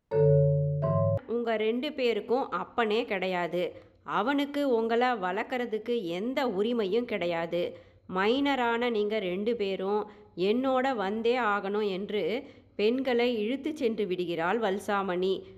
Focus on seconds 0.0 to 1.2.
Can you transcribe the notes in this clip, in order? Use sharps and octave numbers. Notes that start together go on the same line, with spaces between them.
F#2 D3 A4 C#5
G#2 E3 C#5 E5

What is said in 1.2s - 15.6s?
உங்கள் ரெண்டு பேருக்கும் அப்பனே கிடையாது. அவனுக்கு உங்களை வளர்க்குறதுக்கு எந்த உரிமையும் கிடையாது. மைனரான நீங்கள் ரெண்டு பேரும் என்னோட வந்தே ஆகணும் என்று பெண்களை இழுத்து சென்று விடுகிறாள் வல்சாமணி.